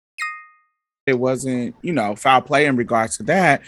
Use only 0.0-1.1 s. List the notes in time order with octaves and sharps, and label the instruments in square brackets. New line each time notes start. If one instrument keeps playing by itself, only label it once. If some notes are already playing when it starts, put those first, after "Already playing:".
[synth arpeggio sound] D#6 A#6 C7 D#7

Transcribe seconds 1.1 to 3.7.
It wasn't you know foul play in regards to that.